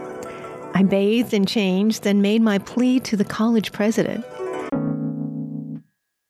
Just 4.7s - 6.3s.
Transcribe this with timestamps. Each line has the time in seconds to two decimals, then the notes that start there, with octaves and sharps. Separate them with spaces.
4.72 D#3 A3 B3 C#4